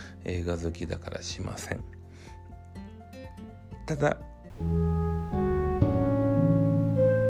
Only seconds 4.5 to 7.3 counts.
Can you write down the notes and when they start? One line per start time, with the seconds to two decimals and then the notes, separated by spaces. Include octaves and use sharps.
4.60 E2 G#4
5.32 F1 D2 G3 F#4
5.81 A2 F#3 C#4 D4
6.35 D3 E3 B3
6.96 C5